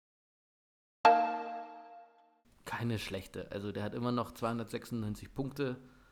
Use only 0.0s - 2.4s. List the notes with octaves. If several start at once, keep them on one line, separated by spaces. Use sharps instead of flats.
A#3 D#4 A5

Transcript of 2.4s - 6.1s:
keine schlechte. Also der hat immer noch 296 Punkte,